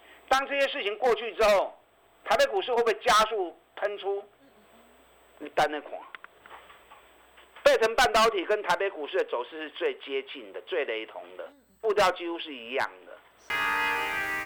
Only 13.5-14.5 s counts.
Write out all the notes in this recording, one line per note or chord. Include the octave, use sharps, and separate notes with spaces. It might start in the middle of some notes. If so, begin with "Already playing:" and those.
Already playing: A3 D4 G4 G#4 A#4
C4 D#4 G4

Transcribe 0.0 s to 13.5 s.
当这些事情过去之后，台北股市会不会加速喷出？你单那款，贝腾半导体跟台北股市的走势是最接近的、最雷同的，步调几乎是一样的。